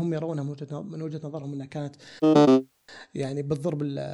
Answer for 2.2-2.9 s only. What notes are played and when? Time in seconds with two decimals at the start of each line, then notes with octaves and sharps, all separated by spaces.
2.23 D#3
2.35 D3
2.47 C3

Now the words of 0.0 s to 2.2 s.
هم يرونها من وجهة نظرهم إنها كانت